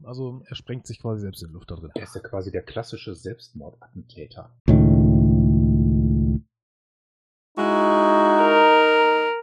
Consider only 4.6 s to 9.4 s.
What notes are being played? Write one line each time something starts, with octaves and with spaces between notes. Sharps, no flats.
C#2 A2 D#3
G#3 D#4 E4 F#4
A#4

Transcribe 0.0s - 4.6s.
Also er sprengt sich quasi selbst in Luft da drin. Er ist ja quasi der klassische Selbstmordattentäter.